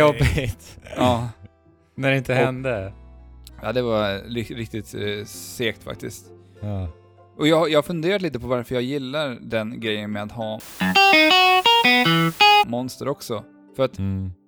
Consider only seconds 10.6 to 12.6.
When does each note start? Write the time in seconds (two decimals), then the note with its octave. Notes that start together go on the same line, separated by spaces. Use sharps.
10.81 F#2
10.96 G4
11.13 D#4
11.31 F#4
11.66 A#4
11.85 B3
12.05 E3
12.41 G#4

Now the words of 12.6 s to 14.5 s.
monster också. För att Mm.